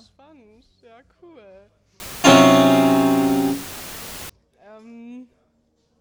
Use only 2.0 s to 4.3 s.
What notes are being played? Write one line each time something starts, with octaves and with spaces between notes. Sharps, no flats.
C3 F#3 C4 C#4 D#4 F4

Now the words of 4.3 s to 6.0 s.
Ähm,